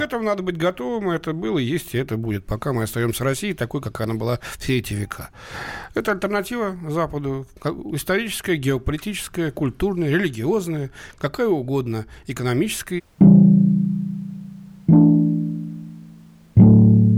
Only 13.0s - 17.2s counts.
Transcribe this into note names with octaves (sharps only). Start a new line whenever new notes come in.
C#3 E3 G3 C#4
E3 A3 D4
A2 F#3 A3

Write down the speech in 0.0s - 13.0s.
этому надо быть готовым, это было, есть и это будет, пока мы остаемся Россией такой, как она была все эти века. Это альтернатива Западу, историческая, геополитическая, культурная, религиозная, какая угодно экономическая,